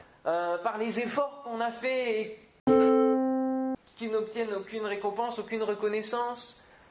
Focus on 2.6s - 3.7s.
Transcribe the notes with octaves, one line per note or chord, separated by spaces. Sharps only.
C4 A4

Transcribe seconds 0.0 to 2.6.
euh, par les efforts qu'on a faits et